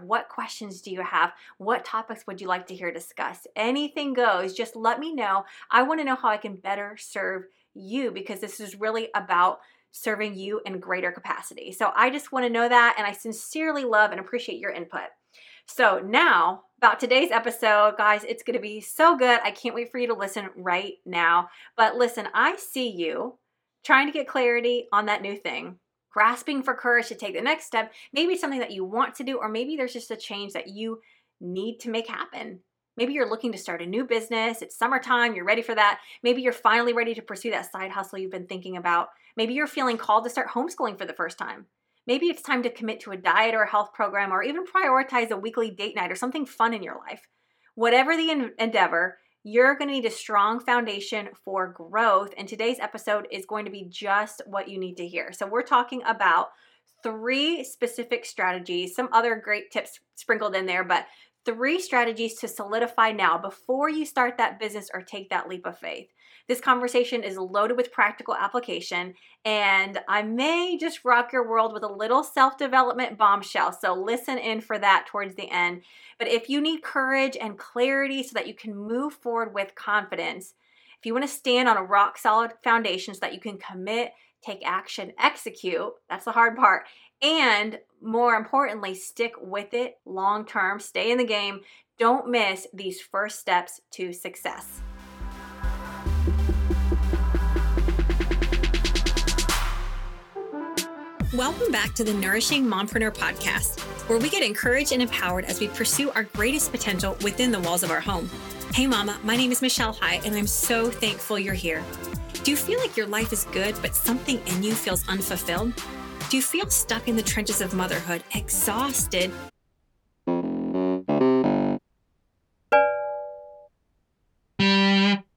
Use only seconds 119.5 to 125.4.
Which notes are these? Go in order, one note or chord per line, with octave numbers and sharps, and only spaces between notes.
F2
F1
F#2
D2
C3
G1
B4 D5 G#5
G3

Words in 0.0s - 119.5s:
What questions do you have? What topics would you like to hear discussed? Anything goes. Just let me know. I want to know how I can better serve you because this is really about serving you in greater capacity. So I just want to know that, and I sincerely love and appreciate your input. So now about today's episode, guys, it's going to be so good. I can't wait for you to listen right now. But listen, I see you trying to get clarity on that new thing, grasping for courage to take the next step. Maybe it's something that you want to do, or maybe there's just a change that you need to make happen. Maybe you're looking to start a new business. It's summertime. You're ready for that. Maybe you're finally ready to pursue that side hustle you've been thinking about. Maybe you're feeling called to start homeschooling for the first time. Maybe it's time to commit to a diet or a health program or even prioritize a weekly date night or something fun in your life. Whatever the endeavor, you're going to need a strong foundation for growth. And today's episode is going to be just what you need to hear. So, we're talking about three specific strategies, some other great tips sprinkled in there, but three strategies to solidify now before you start that business or take that leap of faith. This conversation is loaded with practical application, and I may just rock your world with a little self development bombshell. So listen in for that towards the end. But if you need courage and clarity so that you can move forward with confidence, if you want to stand on a rock solid foundation so that you can commit, take action, execute, that's the hard part, and more importantly, stick with it long term, stay in the game. Don't miss these first steps to success. Welcome back to the Nourishing Mompreneur podcast, where we get encouraged and empowered as we pursue our greatest potential within the walls of our home. Hey, Mama, my name is Michelle High, and I'm so thankful you're here. Do you feel like your life is good, but something in you feels unfulfilled? Do you feel stuck in the trenches of motherhood, exhausted